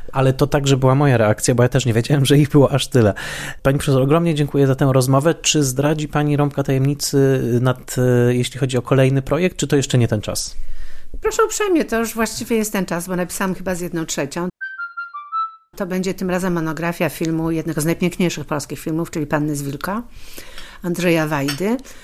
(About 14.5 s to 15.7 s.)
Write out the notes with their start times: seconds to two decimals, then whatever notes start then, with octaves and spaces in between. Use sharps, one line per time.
14.61 G6
14.78 F6
14.97 F6
15.14 D6
15.32 E6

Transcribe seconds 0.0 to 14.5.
Ale to także była moja reakcja, bo ja też nie wiedziałem, że ich było aż tyle. Pani profesor, ogromnie dziękuję za tę rozmowę. Czy zdradzi Pani rąbka tajemnicy, nad, e, jeśli chodzi o kolejny projekt, czy to jeszcze nie ten czas? Proszę uprzejmie, to już właściwie jest ten czas, bo napisałam chyba z jedną trzecią.